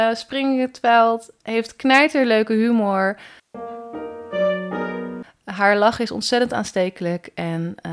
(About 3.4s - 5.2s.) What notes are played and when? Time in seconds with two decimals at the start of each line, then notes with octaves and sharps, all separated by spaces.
3.54 A#3
3.93 D#4 A#4
4.32 F#3 D5
4.71 B3 D#4 G#4 A#4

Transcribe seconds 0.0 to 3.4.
In het veld. Heeft knijterleuke humor.